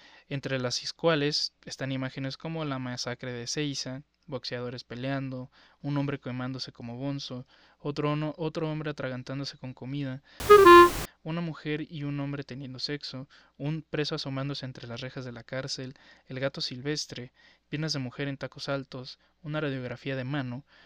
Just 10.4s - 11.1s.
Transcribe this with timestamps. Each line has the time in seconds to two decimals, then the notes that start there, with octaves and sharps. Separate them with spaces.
10.50 G#4
10.57 G4
10.65 F4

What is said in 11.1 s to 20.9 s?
una mujer y un hombre teniendo sexo, un preso asomándose entre las rejas de la cárcel, el gato silvestre, piernas de mujer en tacos altos, una radiografía de mano,